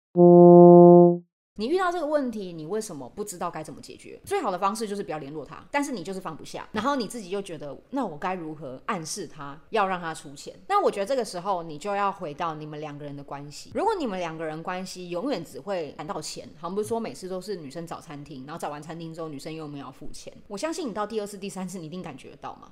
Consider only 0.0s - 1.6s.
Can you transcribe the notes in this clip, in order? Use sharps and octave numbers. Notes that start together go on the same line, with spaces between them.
F3